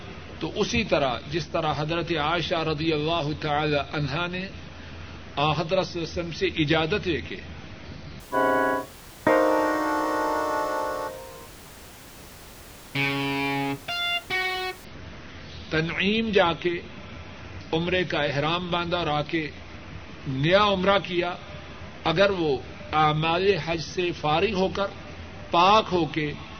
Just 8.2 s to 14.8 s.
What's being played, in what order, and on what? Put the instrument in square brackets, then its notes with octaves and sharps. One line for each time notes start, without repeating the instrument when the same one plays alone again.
[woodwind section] G#2 C3 C#4 C#5 F#5 B5
[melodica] D4 F#4 A4 [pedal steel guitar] D#4 [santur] A#4 C5 F5
[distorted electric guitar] C#3
F5
F#4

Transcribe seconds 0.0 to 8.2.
تو اسی طرح جس طرح حضرت عائشہ رضی اللہ تعالی عنہا نے آ حضرت وسلم سے اجازت لے کے